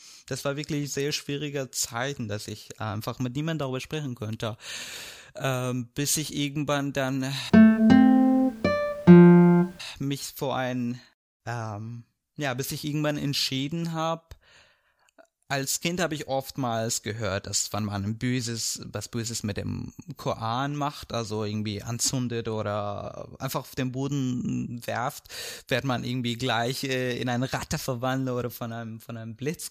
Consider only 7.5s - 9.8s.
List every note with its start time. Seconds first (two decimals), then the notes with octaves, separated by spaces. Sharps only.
7.53 A3
7.90 C4
8.64 D5
9.07 F3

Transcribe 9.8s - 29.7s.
mich vor ein ähm, ja, bis ich irgendwann entschieden habe, als Kind habe ich oftmals gehört, dass wenn man ein Böses, was Böses mit dem Koran macht, also irgendwie anzündet oder einfach auf den Boden werft, wird man irgendwie gleich äh, in eine Ratte verwandelt oder von einem, von einem Blitz